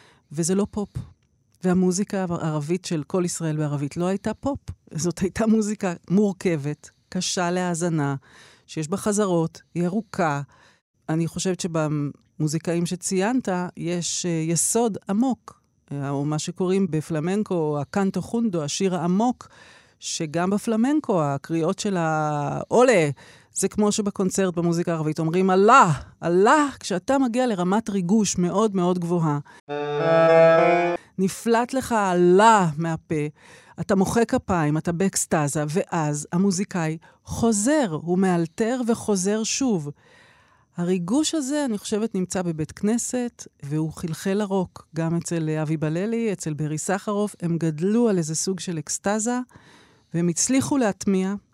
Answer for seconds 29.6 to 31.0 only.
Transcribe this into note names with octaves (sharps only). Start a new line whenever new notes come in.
D3
E3
E3
F3